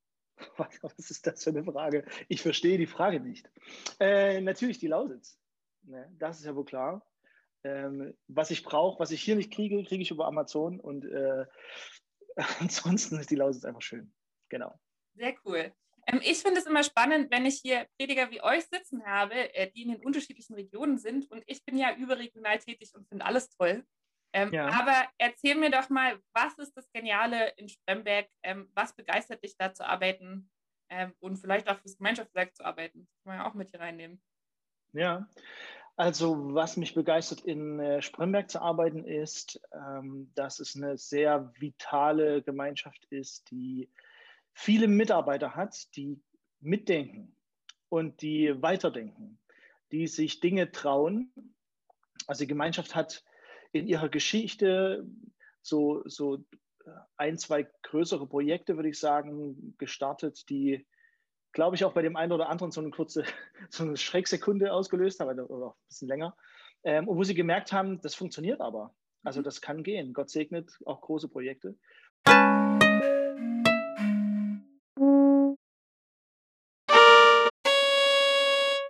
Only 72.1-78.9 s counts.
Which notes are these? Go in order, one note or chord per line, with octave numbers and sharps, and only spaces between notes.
G#3 C#4 B4 A5
D#5
C#5
A#3
E5
G#3
C#4
A#4 D5
C#5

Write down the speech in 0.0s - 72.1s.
Was, ist das für eine Frage? Ich verstehe die Frage nicht. Äh, natürlich die Lausitz. Ne, das ist ja wohl klar. Ähm, was ich brauche, was ich hier nicht kriege, kriege ich über Amazon. Und äh, ansonsten ist die Lausitz einfach schön. Genau. Sehr cool. Ähm, ich finde es immer spannend, wenn ich hier Prediger wie euch sitzen habe, äh, die in den unterschiedlichen Regionen sind. Und ich bin ja überregional tätig und finde alles toll. Ähm, Ja. Aber erzähl mir doch mal, was ist das Geniale in Spremberg? Ähm, was begeistert dich da zu arbeiten? Ähm, und vielleicht auch fürs Gemeinschaftswerk zu arbeiten. Das kann man ja auch mit hier reinnehmen. Ja, also was mich begeistert, in äh, Spremberg zu arbeiten, ist, ähm, dass es eine sehr vitale Gemeinschaft ist, die viele Mitarbeiter hat, die mitdenken und die weiterdenken, die sich Dinge trauen. Also die Gemeinschaft hat in ihrer Geschichte so, so ein, zwei größere Projekte, würde ich sagen, gestartet, die, glaube ich, auch bei dem einen oder anderen so eine kurze so eine Schrecksekunde ausgelöst haben, oder auch ein bisschen länger, ähm, und wo sie gemerkt haben, das funktioniert aber. Also das kann gehen. Gott segnet auch große Projekte.